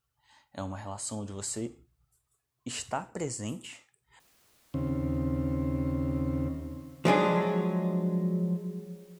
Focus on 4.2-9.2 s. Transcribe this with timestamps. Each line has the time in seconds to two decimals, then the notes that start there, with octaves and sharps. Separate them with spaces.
4.74 D#2 C#3 C4
7.05 F3 F#3 G#3 D4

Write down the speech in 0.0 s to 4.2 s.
É uma relação onde você está presente,